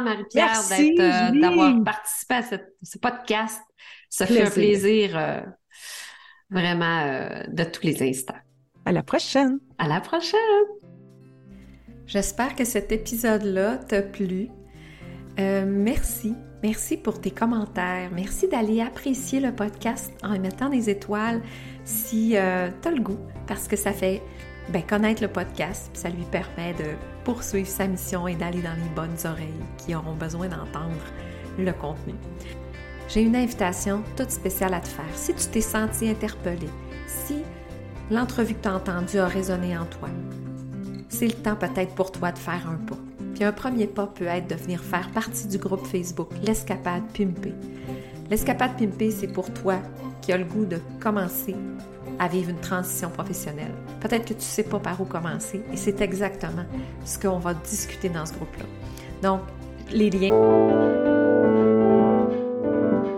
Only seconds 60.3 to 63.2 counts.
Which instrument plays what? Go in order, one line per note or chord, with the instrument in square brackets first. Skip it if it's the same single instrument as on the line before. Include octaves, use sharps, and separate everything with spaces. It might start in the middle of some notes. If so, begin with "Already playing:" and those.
Already playing: [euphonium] A2 [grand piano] E4 G4 A4
[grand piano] G4
E4
D4
B3
D4
[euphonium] A2 [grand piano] D4
[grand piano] B3
A3
A4
G4
A3
G3
B3
[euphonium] A2
[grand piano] D4
B3
A3
G3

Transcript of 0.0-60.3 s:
Marie-Pierre, euh, d'avoir participé à ce podcast. Ça fait un plaisir euh, vraiment euh, de tous les instants. À la prochaine. À la prochaine. J'espère que cet épisode-là t'a plu. Euh, merci. Merci pour tes commentaires. Merci d'aller apprécier le podcast en mettant des étoiles si tu as le goût, parce que ça fait ben, connaître le podcast, ça lui permet de poursuivre sa mission et d'aller dans les bonnes oreilles qui auront besoin d'entendre le contenu j'ai une invitation toute spéciale à te faire. Si tu t'es senti interpellé, si l'entrevue que tu as entendue a résonné en toi, c'est le temps peut-être pour toi de faire un pas. Puis un premier pas peut être de venir faire partie du groupe Facebook L'Escapade Pimpée. L'Escapade Pimpée, c'est pour toi qui as le goût de commencer à vivre une transition professionnelle. Peut-être que tu ne sais pas par où commencer et c'est exactement ce qu'on va discuter dans ce groupe-là. Donc, le lien